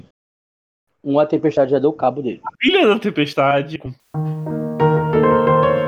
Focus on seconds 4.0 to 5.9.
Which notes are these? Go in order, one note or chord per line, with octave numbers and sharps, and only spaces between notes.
D#3
A#3 D#4
D#3 A#4
A#4
A#3 D#4 A4
C5
A#4
D#3 C5
C#5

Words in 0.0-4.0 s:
Uma tempestade já deu cabo dele. Filha da tempestade,